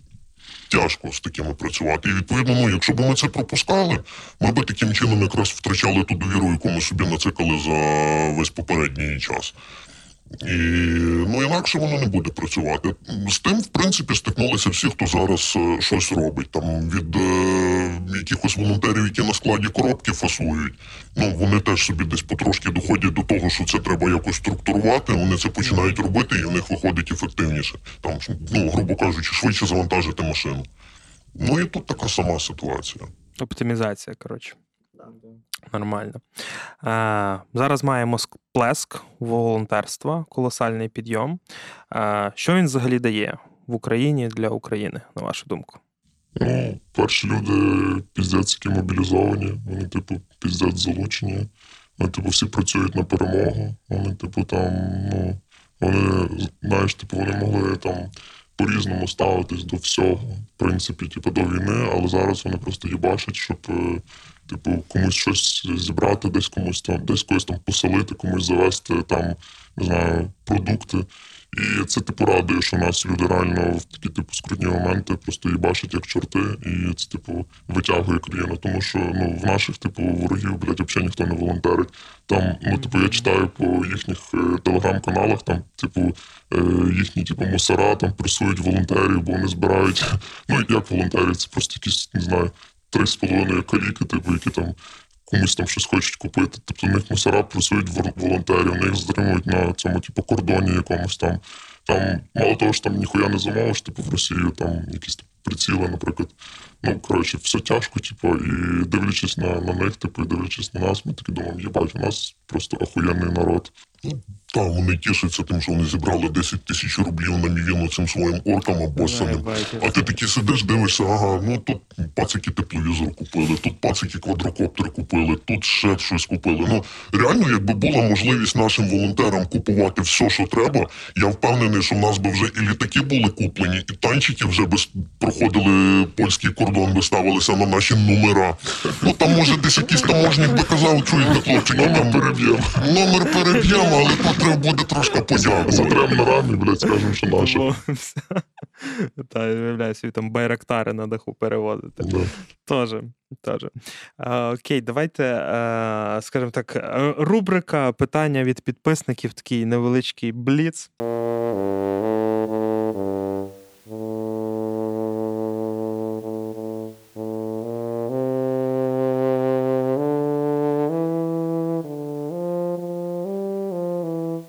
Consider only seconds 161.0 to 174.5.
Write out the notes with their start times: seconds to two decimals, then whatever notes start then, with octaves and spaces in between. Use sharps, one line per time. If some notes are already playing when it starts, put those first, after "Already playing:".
Already playing: A#2
161.53 G2
162.01 A2
162.48 A2
162.94 G2
163.89 A2
166.23 A2
166.54 A2
167.16 A2
167.63 A#2
168.09 C3
169.97 D3
170.90 E3
171.84 D3
172.32 F3
172.78 F3
173.25 G3
173.72 F3
174.03 E3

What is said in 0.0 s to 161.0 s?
тяжко з такими працювати. І відповідно, ну, якщо б ми це пропускали, ми б таким чином якраз втрачали ту довіру, яку ми собі нацикали за весь попередній час. І ну інакше воно не буде працювати. З тим, в принципі, стикнулися всі, хто зараз е, щось робить. Там від е, якихось волонтерів, які на складі коробки фасують. Ну вони теж собі десь потрошки доходять до того, що це треба якось структурувати. Вони це починають робити, і в них виходить ефективніше. Там, ну грубо кажучи, швидше завантажити машину. Ну і тут така сама ситуація. Оптимізація, коротше. Нормально. Е, зараз маємо сплеск волонтерства, колосальний підйом. Е, що він взагалі дає в Україні для України, на вашу думку? Ну, перші люди піздець, які мобілізовані, вони, типу, піздець залучені. Вони, типу, всі працюють на перемогу. Вони, типу, там, ну, вони, знаєш, типу, вони могли там по-різному ставитись до всього, в принципі, типу, до війни, але зараз вони просто їбашать, щоб, е, типу, комусь щось зібрати, десь комусь там, десь когось там поселити, комусь завести там, не знаю, продукти. І це типу радує, що нас люди реально в такі типу скрутні моменти просто їбашать як чорти, і це типу витягує країну. Тому що ну в наших типу ворогів, блядь, взагалі ніхто не волонтерить. Там, ну типу, я читаю по їхніх е, телеграм-каналах, там, типу, е, їхні типу мусора там пресують волонтерів, бо вони збирають. Ну як волонтери, це просто якісь, не знаю, три з половиною каліки, типу, які там комусь там щось хочуть купити. Тобто в них мусора працюють вор- волонтерів, в них затримують на цьому, типу, кордоні якомусь там. Там, мало того, що там ніхуя не замовиш, типу в Росію, там якісь типу, приціли, наприклад. Ну, коротше, все тяжко, типу, і дивлячись на, на них, типу, і дивлячись на нас, ми такі думаємо, їбать, у нас просто охуєнний народ. Та вони тішаться тим, що вони зібрали 10 тисяч рублів на мівіну цим своїм оркам або самим. А ти такий сидиш, дивишся, ага, ну тут пацики тепловізор купили, тут пацики квадрокоптер купили, тут ще щось купили. Ну реально, якби була можливість нашим волонтерам купувати все, що треба, я впевнений, що в нас би вже і літаки були куплені, і танчики вже би проходили польський кордон, би ставилися на наші номера. Ну там може десь якийсь таможник би казав, чуєте, хлопчики, Номер переб'ємо. Номер переб'ємо, але тут треба буде трошки подякувати. Затрем на рамі, блядь, скажемо, що наше. Та, я виявляю, собі там байрактари на даху переводити. Тоже. Тоже. Окей, давайте, е, скажімо так, е, рубрика питання від підписників, такий невеличкий бліц.